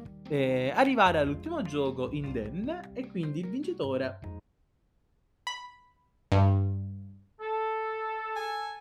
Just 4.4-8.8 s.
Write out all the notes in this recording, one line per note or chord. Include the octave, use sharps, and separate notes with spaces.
B5
G2
A4
G#5